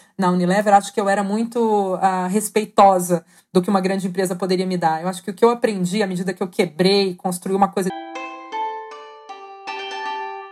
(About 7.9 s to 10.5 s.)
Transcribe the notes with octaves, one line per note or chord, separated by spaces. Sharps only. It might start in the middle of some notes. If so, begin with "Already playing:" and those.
Already playing: E4 G5
C5
A4
D5
G4
G4 A5
G5
A5
G4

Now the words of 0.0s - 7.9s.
na Unilever, acho que eu era muito uh, respeitosa do que uma grande empresa poderia me dar. Eu acho que o que eu aprendi à medida que eu quebrei, construí uma coisa